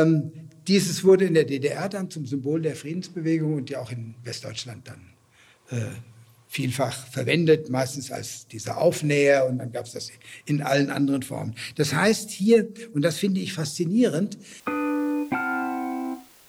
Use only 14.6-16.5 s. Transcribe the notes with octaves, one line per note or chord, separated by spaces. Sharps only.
D4 B4 D#6
C4 E4 F#5 A5 F6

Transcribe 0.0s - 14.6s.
Ähm, dieses wurde in der DDR dann zum Symbol der Friedensbewegung und ja auch in Westdeutschland dann äh, vielfach verwendet, meistens als dieser Aufnäher und dann gab es das in allen anderen Formen. Das heißt hier, und das finde ich faszinierend,